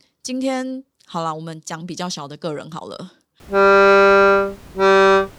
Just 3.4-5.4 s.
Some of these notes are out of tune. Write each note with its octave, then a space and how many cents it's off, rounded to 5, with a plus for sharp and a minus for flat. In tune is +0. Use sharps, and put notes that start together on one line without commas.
G3 +10
G3 -20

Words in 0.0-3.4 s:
今天好了，我们讲比较小的个人好了。